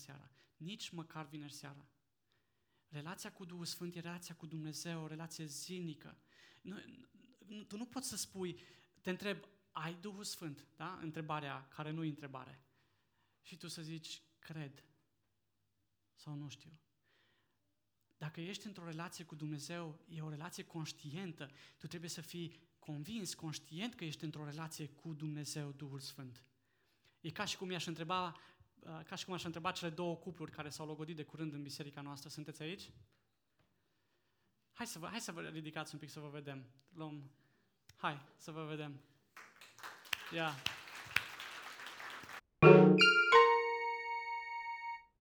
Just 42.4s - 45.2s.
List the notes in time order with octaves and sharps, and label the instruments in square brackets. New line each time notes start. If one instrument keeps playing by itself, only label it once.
[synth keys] D#3 F#3 [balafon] F4 G#4 A4
[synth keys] F6 D7 D#7
[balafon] A#4 C6 [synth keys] A#5 C#7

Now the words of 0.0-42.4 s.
seara, nici măcar vineri seara. Relația cu Duhul Sfânt e relația cu Dumnezeu, o relație zilnică. Nu, tu nu poți să spui, te întreb, ai Duhul Sfânt? Da? Întrebarea care nu e întrebare. Și tu să zici, cred. Sau nu știu. Dacă ești într-o relație cu Dumnezeu, e o relație conștientă. Tu trebuie să fii convins, conștient că ești într-o relație cu Dumnezeu, Duhul Sfânt. E ca și cum i-aș întreba, uh, ca și cum aș întreba cele două cupluri care s-au logodit de curând în biserica noastră. Sunteți aici? Hai să vă, hai să vă ridicați un pic să vă vedem. Luăm Hai să vă vedem. Ia.